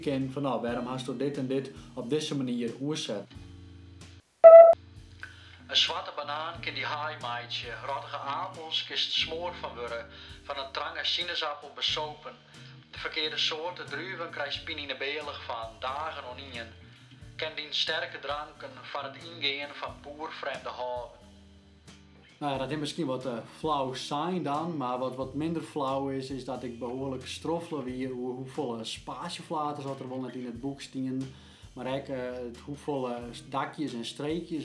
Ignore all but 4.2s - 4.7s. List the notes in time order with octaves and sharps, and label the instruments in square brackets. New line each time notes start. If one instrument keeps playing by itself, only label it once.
[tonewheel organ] E5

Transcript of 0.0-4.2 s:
ken van nou, waarom hast je dit en dit op deze manier oerzet.